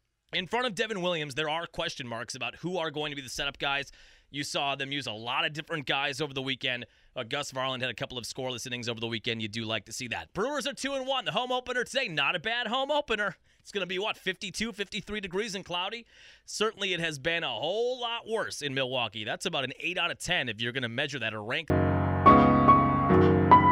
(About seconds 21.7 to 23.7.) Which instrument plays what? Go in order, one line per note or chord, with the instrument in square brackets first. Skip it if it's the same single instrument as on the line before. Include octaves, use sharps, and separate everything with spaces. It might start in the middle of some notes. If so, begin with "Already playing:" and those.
Already playing: [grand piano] F#1 F#2 D#3 F#3 D#4
[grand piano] C#2 C#3 B3 D#4 [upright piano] C#6
[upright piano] C#6
[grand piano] F#1 F#2 D#3 F#3
[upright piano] B5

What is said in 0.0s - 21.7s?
In front of Devin Williams, there are question marks about who are going to be the setup guys. You saw them use a lot of different guys over the weekend. Uh, Gus Varland had a couple of scoreless innings over the weekend. You do like to see that. Brewers are 2 and 1. The home opener today, not a bad home opener. It's going to be what, 52, 53 degrees and cloudy? Certainly it has been a whole lot worse in Milwaukee. That's about an 8 out of 10 if you're going to measure that or rank